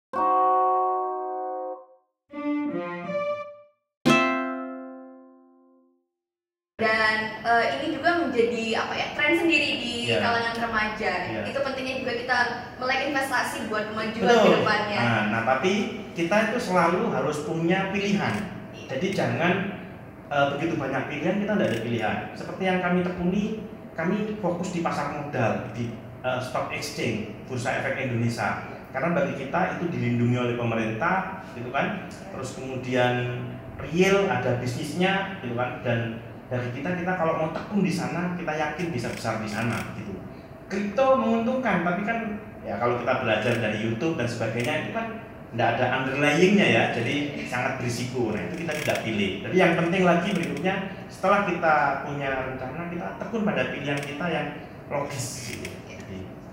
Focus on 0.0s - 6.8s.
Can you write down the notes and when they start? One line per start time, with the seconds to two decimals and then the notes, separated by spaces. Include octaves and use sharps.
0.13 D#4 F#4 C5
2.34 D4
2.72 F3
3.10 D5
4.06 C4 F4 C5 E5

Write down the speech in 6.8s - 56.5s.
dan eh, ini juga menjadi apa ya tren sendiri di Iya. kalangan remaja. Iya. Itu pentingnya juga kita melek investasi buat kemajuan Betul. ke depannya. Nah, nah, tapi kita itu selalu harus punya pilihan. Jadi jangan eh, begitu banyak pilihan kita tidak ada pilihan. Seperti yang kami tekuni, kami fokus di pasar modal di eh, stock exchange Bursa Efek Indonesia. Karena bagi kita itu dilindungi oleh pemerintah, gitu kan. Terus kemudian real ada bisnisnya, gitu kan. Dan dari kita kita kalau mau tekun di sana, kita yakin bisa besar di sana, gitu. Kripto menguntungkan, tapi kan ya kalau kita belajar dari YouTube dan sebagainya itu kan tidak ada underlyingnya ya, jadi sangat berisiko. Nah itu kita tidak pilih. Jadi yang penting lagi berikutnya setelah kita punya rencana kita tekun pada pilihan kita yang logis. Jadi